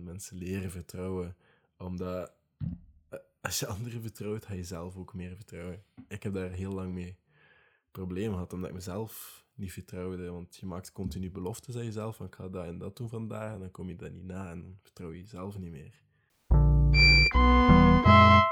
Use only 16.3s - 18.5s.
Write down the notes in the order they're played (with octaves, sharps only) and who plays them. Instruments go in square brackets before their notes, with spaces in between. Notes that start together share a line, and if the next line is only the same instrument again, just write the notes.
[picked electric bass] A#1 D3
[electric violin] D7
[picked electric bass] B1 [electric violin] B3 C6
[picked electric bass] D#1 E3 G3
[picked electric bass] F#2 A#2 G#3 [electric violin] E5 C6